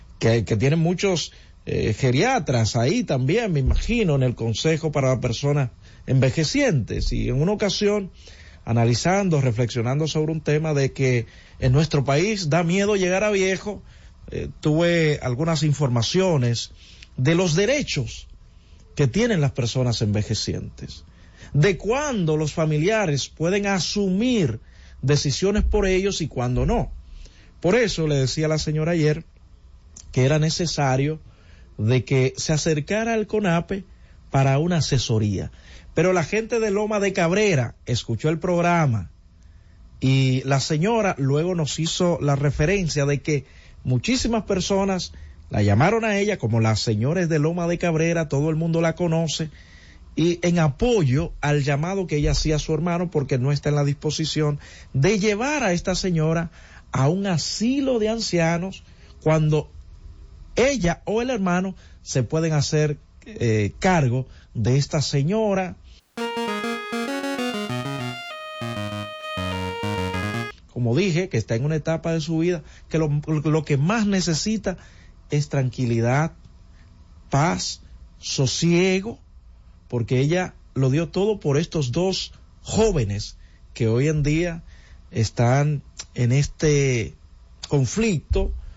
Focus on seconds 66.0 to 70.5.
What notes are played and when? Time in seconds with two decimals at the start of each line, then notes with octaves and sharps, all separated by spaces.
66.17 A#3 A#4
66.38 A#3
66.48 G#3 G#4
66.63 A#3
66.93 A#3
67.08 C#4 F#4
67.23 C#4
67.38 B3 F5
67.54 G#3
67.69 B2 D#5
67.85 C#3
67.99 B2 F5
68.30 D#5
68.61 A#2
68.76 G#2
68.91 G#2
69.21 D#5
69.37 F#2
69.52 A#4
69.83 G#2
69.97 F#2
70.13 F#2 G#4
70.23 G#2
70.34 A#2